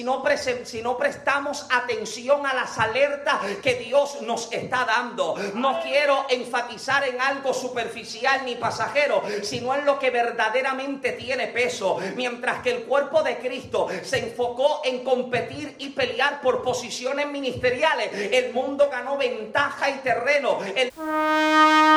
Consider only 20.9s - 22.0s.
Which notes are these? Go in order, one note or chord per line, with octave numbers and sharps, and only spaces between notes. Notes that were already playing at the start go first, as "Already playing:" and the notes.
D#4